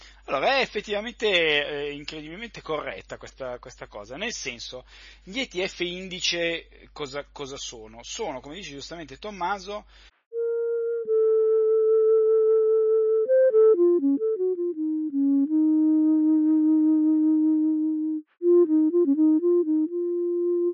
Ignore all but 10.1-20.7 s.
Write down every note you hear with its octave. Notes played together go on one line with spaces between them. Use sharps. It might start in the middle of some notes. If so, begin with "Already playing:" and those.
A#4
A4
C5
A4
F4
C#4
A4
F#4
F4
D#4
C#4
D#4
F4
D#4
F4
C#4
D#4
F4
D#4
F4